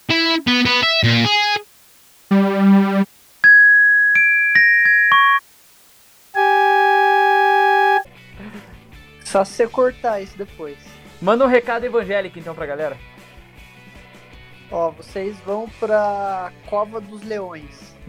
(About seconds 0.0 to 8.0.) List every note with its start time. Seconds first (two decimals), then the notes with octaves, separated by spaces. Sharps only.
0.10 E4
0.47 B3
0.65 B3
0.83 E5
1.04 A#2
1.24 G#4
2.31 G3
3.44 G#6
4.15 D7
4.55 A#6
4.85 G#6
5.12 C#6
6.35 G4 G#5